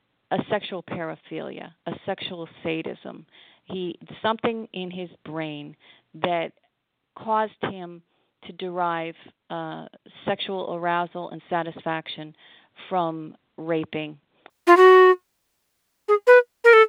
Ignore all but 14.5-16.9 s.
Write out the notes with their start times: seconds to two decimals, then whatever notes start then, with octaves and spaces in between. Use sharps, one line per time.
14.67 F4
14.77 F#4
16.08 G#4
16.27 B4
16.64 A#4
16.73 A4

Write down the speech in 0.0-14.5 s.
a sexual paraphilia, a sexual sadism. He something in his brain that caused him to derive uh, sexual arousal and satisfaction from raping